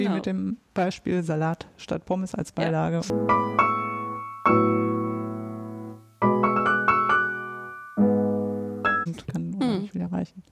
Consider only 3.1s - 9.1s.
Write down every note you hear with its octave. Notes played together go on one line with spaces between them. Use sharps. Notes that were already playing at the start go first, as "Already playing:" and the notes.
Already playing: A2 G#3 B3
B5 D6
C#6 E6
A2 F#3 B3 C#6 E6
B2 G#3 B3 B5 D6
C#6 E6
E6
D6 F#6
C#6 E6
D6 F#6
G#2 G#3 B3
E6 G#6